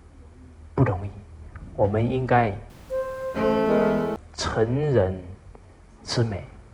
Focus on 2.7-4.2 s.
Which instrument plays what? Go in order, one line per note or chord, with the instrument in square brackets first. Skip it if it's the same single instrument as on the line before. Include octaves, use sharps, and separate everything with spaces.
[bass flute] C5
[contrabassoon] A1 [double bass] A3
[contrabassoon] E2 [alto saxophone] G#3 [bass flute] A#4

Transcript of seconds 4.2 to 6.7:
成人之美，